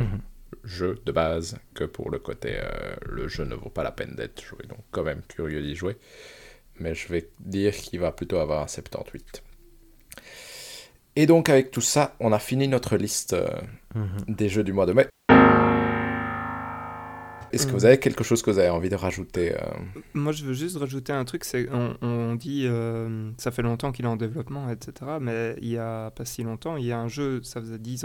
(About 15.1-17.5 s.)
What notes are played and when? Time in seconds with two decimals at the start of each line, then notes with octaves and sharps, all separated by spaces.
15.29 G#1 D#2 A#3 C4 F6